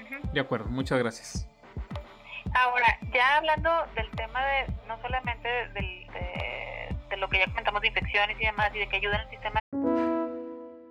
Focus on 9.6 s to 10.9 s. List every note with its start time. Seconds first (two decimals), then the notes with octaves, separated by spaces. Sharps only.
9.73 C#4
9.83 B3 E4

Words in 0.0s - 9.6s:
De acuerdo, muchas gracias. Ahora, ya hablando del tema de no solamente de, lo que ya comentamos de infecciones y demás, y de que ayuda en el sistema